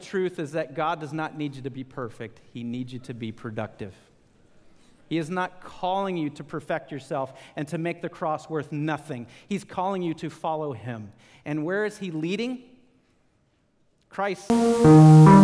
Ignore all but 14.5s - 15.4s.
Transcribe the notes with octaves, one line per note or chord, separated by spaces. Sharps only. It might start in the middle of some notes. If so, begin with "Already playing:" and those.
Already playing: A#3
D#3
G3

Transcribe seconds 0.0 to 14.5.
truth is that God does not need you to be perfect, He needs you to be productive. He is not calling you to perfect yourself and to make the cross worth nothing. He's calling you to follow Him. And where is He leading? Christ